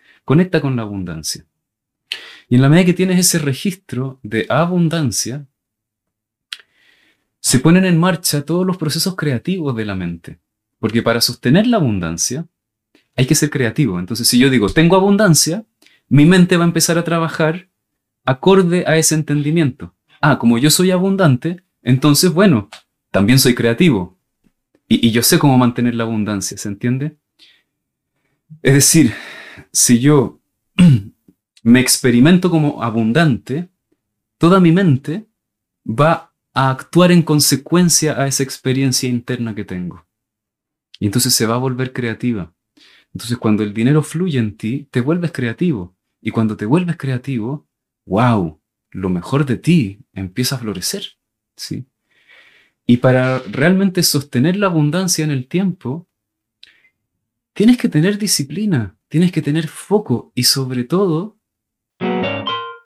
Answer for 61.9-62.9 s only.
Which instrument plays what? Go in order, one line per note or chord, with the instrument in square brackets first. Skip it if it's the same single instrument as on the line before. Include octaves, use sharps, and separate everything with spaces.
[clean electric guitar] F#3 G#3 A#3 B3
G#2 C#4 A#4 C#5 D5
A#4 C6